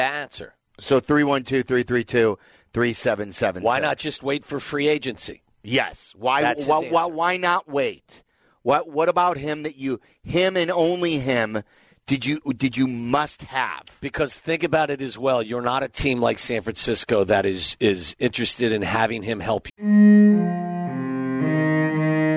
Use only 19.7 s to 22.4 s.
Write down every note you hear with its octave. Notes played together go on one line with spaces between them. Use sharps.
G#3
F3
C3
D#3
D#3